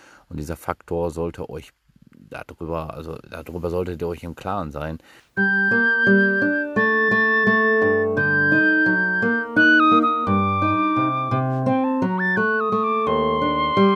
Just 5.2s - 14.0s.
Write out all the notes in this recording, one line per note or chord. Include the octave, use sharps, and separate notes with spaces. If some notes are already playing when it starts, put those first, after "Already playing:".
G3 G6
A#3
G3
D4
A3 A6
A3
A3
G2
D3 G6
D#4
F#3
A#3
D#4 F#6
D#6
A#3
D#6
G2 D6
D#4
C3
C3
C4 G5
A5
F#3 A#5
A6
A3 F#6
D#6
A3
D6
D#2 C6
D4
G3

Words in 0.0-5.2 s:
Und dieser Faktor sollte euch darüber, also darüber solltet ihr euch im Klaren sein,